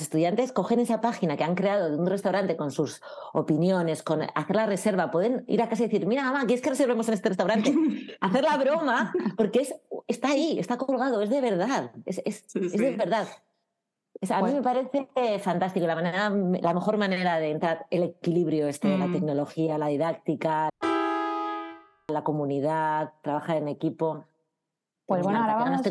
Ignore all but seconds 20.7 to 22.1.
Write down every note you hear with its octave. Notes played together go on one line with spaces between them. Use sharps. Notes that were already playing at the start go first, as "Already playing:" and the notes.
E4 G4 G#4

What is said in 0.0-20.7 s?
estudiantes cogen esa página que han creado de un restaurante con sus opiniones, con hacer la reserva, pueden ir a casa y decir, mira, mamá, ¿quieres que reservemos en este restaurante? hacer la broma, porque es, está ahí, está colgado, es de verdad, es, es, es de verdad. a mí me parece fantástico, la, manera, la mejor manera de entrar el equilibrio este de la mm. tecnología, la didáctica,